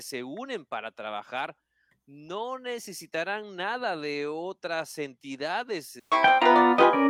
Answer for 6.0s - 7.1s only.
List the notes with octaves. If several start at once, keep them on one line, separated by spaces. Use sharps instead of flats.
C3 E4 C#6
F3 G3 C4 G5
C3 B3 F4 B4 A#5
D5
B3 F4 G4 B4 D#5 G#5
C#4 A#4 D5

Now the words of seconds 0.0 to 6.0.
se unen para trabajar, no necesitarán nada de otras entidades